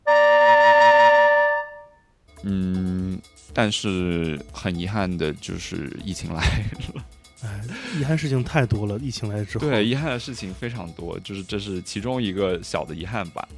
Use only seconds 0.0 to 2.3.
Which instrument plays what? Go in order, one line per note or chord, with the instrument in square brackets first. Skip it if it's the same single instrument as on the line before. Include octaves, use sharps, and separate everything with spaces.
[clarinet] D5 [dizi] A#5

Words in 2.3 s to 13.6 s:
嗯，但是很遗憾的就是疫情来了。哎，遗憾事情太多了。疫情来之后，对，遗憾的事情非常多，就是这是其中一个小的遗憾吧。